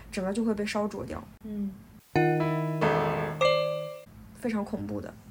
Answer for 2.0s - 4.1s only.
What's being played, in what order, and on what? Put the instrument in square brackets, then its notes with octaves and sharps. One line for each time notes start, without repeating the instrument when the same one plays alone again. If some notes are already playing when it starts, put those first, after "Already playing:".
[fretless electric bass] D#3 [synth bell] F4 [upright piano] F#5
[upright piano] E4
E1 A1 A3
[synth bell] C5 D5 [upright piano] D6 C7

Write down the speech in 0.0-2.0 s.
整个就会被烧灼掉，嗯，